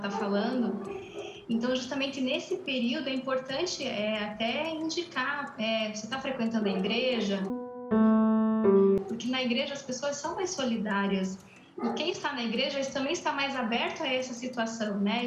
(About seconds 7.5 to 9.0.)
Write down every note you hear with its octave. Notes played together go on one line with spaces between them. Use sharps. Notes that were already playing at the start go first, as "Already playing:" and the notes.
Already playing: B3
A3
G3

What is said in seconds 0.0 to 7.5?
está falando. Então, justamente nesse período é importante é, até indicar, é, você está frequentando a igreja,